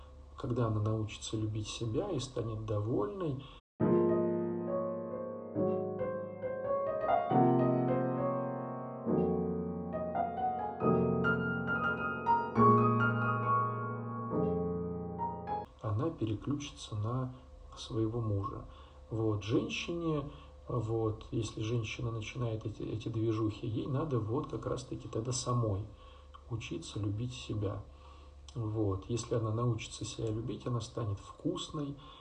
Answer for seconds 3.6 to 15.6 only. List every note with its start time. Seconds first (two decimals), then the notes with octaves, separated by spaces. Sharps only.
3.80 G#2 F3 A#3 D#5
4.09 D#5
4.67 C#5
5.11 C5
5.55 G#2 D#3 F#3 C#5
5.99 C5
6.42 C5
6.64 C#5
6.87 D#5
7.01 D#5
7.08 F5
7.30 C3 F3 A#3 F#5
7.59 D#5
7.88 C5
8.18 C#5
9.05 F2 D#3 F#3 A#3
9.93 D#5
10.15 F5
10.37 F#5
10.59 G#5
10.80 F2 C3 D#3 F#3 A#3 D#6
11.24 F6
11.67 F6
11.75 D#6
11.84 F6
11.97 D#6
12.26 A#5
12.55 A#2 G#3 C#6
12.78 D#6
13.00 F6
13.21 D#6
13.43 C#6
14.31 F2 D#3 G#3
15.19 A#5
15.47 G#5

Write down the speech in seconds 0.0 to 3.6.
Когда она научится любить себя и станет довольной,